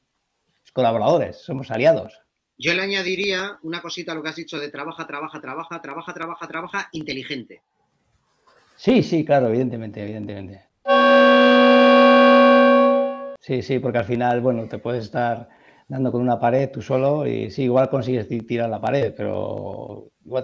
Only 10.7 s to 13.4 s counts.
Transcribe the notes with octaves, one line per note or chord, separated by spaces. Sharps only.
B3 C#5 G5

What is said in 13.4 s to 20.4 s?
Sí, sí, porque al final, bueno, te puedes estar dando con una pared tú solo y sí, igual consigues tirar la pared, pero igual